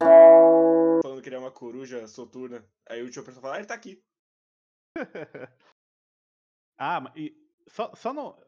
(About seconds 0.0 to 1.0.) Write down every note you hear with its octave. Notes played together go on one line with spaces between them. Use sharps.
E3 C#4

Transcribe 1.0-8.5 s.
falando que ele é uma coruja soturna. Aí o Chopper fala, ah, ele tá aqui. Ah, e só, só não.